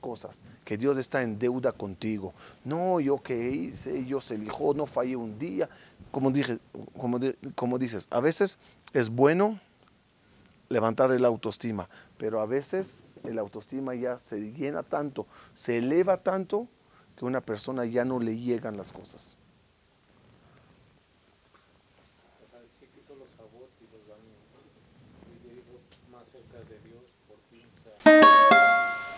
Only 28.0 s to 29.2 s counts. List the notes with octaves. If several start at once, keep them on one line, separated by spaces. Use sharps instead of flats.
D#4
C#5
F5